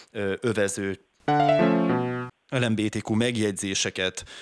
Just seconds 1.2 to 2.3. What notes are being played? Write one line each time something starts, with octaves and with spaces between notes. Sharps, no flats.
D3 F#5
F5
E5
F3 A3 C#4
B2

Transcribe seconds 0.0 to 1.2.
övező